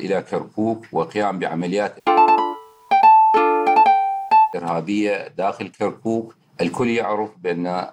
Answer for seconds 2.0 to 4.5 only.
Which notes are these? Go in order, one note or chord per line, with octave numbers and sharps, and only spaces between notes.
D4 F4 A4 G5
A5
A5
B5
G5
A5
D4 F4 A4
G5
A5
G5
A5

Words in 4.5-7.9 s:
إرهابية داخل كركوك الكل يعرف بأن